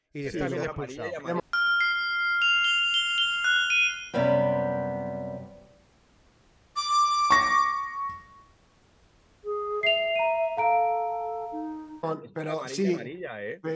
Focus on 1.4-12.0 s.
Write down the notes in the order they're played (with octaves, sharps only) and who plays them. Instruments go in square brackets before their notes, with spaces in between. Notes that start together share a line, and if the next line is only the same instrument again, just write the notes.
[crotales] F6
C7
F7
G7
G7
G7
F#6
D#7
[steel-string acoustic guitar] F#2 C3 G3 B3 C4
[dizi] D6
[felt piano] C#6 A#6
[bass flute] G#4
[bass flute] E5 [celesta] C7 F7
[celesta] A#5 D#7
[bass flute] A4 [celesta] F5 A#5 D7
[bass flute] D#4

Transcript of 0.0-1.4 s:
Y está bien expulsado.